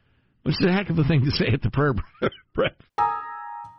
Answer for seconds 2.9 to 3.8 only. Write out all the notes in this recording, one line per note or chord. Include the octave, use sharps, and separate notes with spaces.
G#5 A#5 D#6 E6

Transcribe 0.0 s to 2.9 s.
Which is a heck of a thing to say at the prayer breakfast.